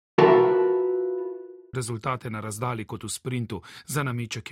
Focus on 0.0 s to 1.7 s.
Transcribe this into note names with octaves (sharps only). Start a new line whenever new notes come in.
F4 F#4 A#4 B4 E5 A5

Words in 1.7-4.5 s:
rezultate na razdalji kot v sprintu. Za nameček